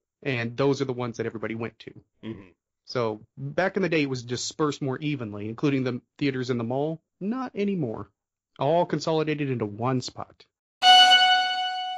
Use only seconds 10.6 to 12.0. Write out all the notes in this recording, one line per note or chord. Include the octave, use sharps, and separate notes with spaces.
F#5